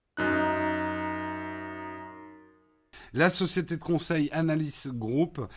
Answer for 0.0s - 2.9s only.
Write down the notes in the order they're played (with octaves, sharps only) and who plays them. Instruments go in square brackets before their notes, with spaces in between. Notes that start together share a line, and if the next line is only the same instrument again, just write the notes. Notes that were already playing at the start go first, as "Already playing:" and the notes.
[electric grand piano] F#2 D#4 F#6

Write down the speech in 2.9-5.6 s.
la société de conseil Analysis Group